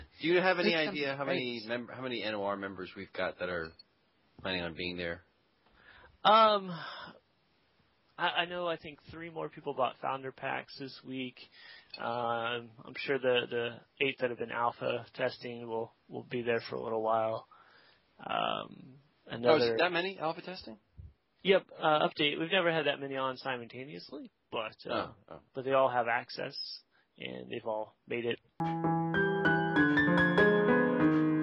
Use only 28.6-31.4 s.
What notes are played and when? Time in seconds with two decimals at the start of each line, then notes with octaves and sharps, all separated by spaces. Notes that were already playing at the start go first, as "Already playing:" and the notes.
Already playing: E3
28.84 E3
29.14 G3 G6
29.45 E3 F#6
29.76 D3 G#6
29.97 A6
30.07 F3
30.18 G#6
30.38 G#3 G#6
30.68 B3
31.00 D#3